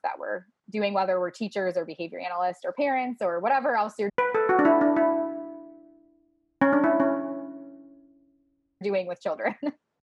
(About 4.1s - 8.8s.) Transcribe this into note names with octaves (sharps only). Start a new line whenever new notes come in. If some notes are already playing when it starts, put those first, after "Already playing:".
B4
A4
F#4
D4
E4
D4
E4
C#4
D4
E4
C#4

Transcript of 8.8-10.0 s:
doing with children.